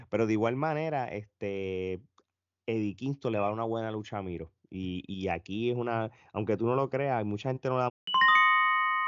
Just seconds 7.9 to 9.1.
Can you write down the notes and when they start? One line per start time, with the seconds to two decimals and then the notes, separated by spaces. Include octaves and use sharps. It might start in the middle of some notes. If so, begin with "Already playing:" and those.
8.07 F#7
8.14 C6
8.21 A#6
8.28 D#6
8.35 C#7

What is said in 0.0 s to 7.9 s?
Pero de igual manera, este Eddie Kingston le va a dar una buena lucha a Miro. Y, y, aquí es una, aunque tú no lo creas, mucha gente no le da